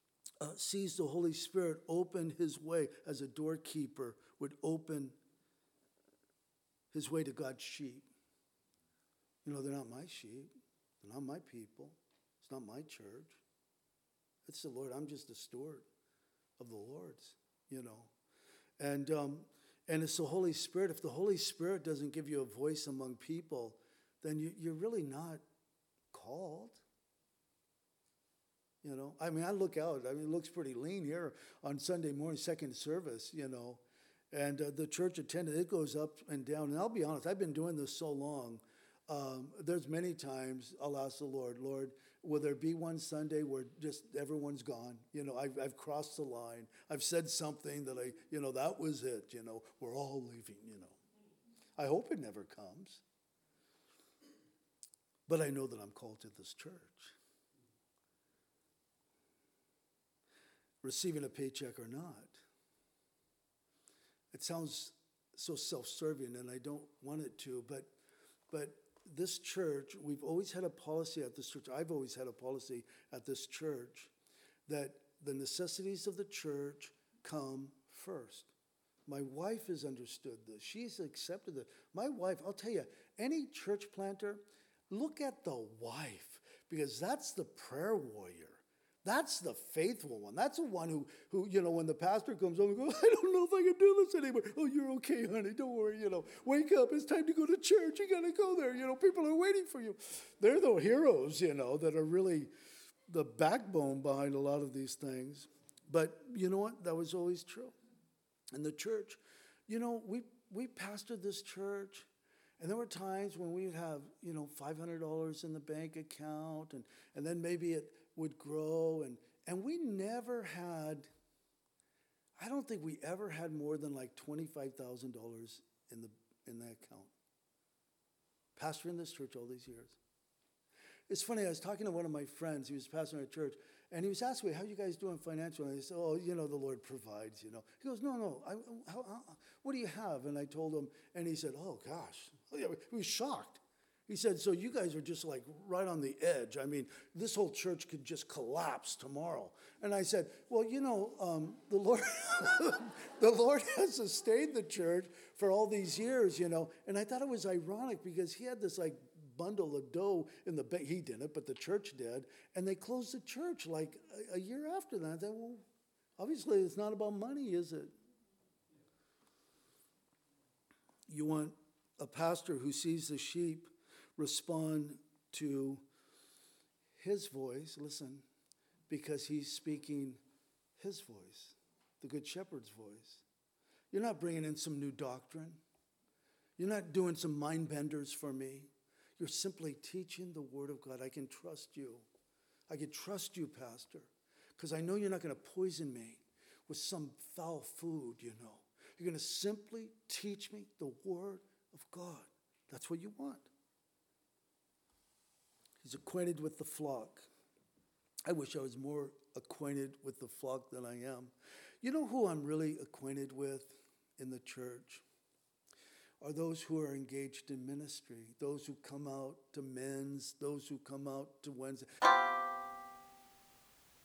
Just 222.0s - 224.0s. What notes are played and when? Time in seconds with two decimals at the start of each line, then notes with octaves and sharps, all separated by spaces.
222.02 B3 C4 F4 G4